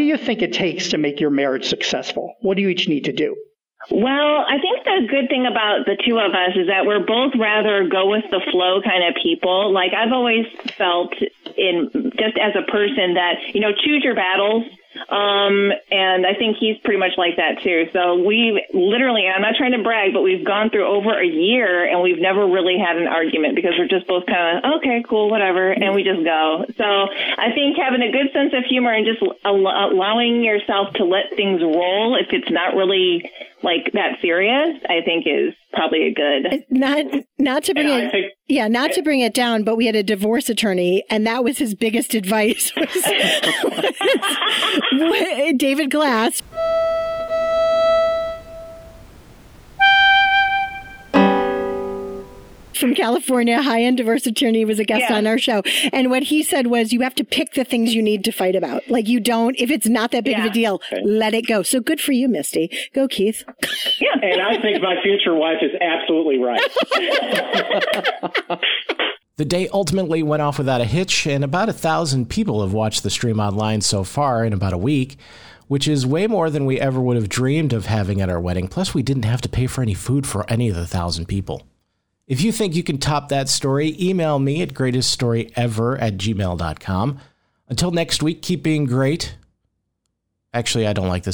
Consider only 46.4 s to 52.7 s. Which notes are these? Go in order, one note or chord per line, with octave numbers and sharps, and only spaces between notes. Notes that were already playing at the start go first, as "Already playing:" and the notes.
E5
E5
G5
G3 B3 C#4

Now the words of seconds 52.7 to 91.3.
from california high-end divorce attorney was a guest Yeah. on our show and what he said was you have to pick the things you need to fight about like you don't if it's not that big of a Yeah. deal let it go so good for you misty go keith Yeah, And I think my future wife is absolutely right. The day ultimately went off without a hitch, and about a thousand people have watched the stream online so far in about a week, which is way more than we ever would have dreamed of having at our wedding. Plus, we didn't have to pay for any food for any of the thousand people. If you think you can top that story, email me at greateststoryever at gmail.com. Until next week, keep being great. Actually, I don't like the